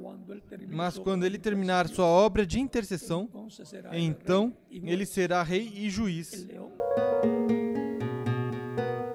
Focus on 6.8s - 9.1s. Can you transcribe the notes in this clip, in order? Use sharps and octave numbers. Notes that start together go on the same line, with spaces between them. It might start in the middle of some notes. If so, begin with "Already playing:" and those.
Already playing: A#4 B4 C#5 F5
C#5
B3
B4
A#4
A#3 G#4
A#3
C#4
B2
B2
B2
B3 A#4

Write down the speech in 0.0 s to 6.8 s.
Mas quando ele terminar sua obra de intercessão, então ele será rei e juiz,